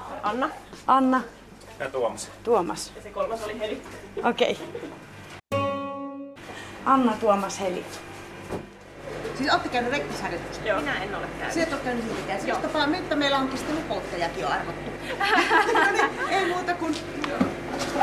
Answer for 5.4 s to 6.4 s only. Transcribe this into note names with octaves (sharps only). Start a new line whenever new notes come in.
C#4